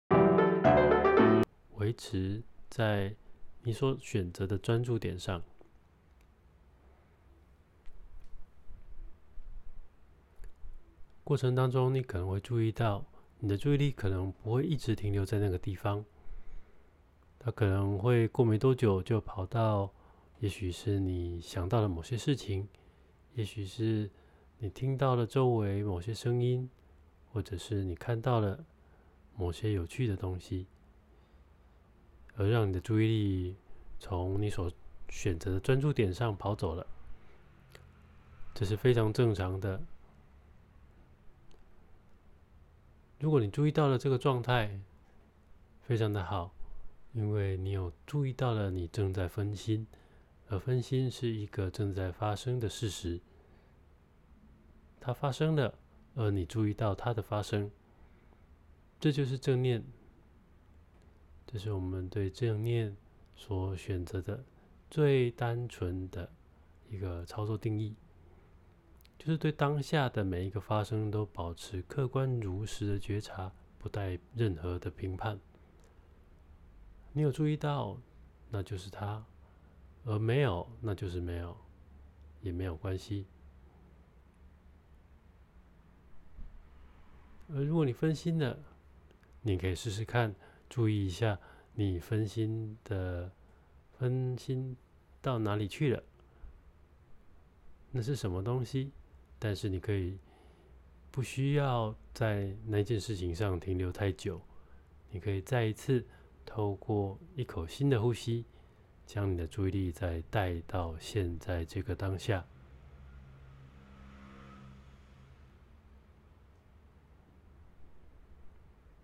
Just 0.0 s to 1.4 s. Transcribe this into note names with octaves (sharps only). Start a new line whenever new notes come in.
F#2 E3 G3 G4
A4
D2 D3 F#3 E5
C5
A4
G4
A2 F#3 A4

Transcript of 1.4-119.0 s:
维持在你所选择的专注点上。过程当中，你可能会注意到。你的注意力可能不会一直停留在那个地方，它可能会过没多久就跑到，也许是你想到了某些事情，也许是你听到了周围某些声音，或者是你看到了某些有趣的东西，而让你的注意力从你所选择的专注点上跑走了，这是非常正常的。如果你注意到了这个状态，非常的好，因为你有注意到了你正在分心，而分心是一个正在发生的事实，它发生了，而你注意到它的发生，这就是正念，这是我们对正念所选择的最单纯的一个操作定义，就是对当下的每一个发生都保持客观如实的觉察，不带任何的评判。你有注意到，那就是它；而没有，那就是没有，也没有关系。而如果你分心了，你可以试试看，注意一下你分心的分心到哪里去了，那是什么东西？但是你可以不需要在那件事情上停留太久，你可以再一次透过一口新的呼吸，将你的注意力再带到现在这个当下。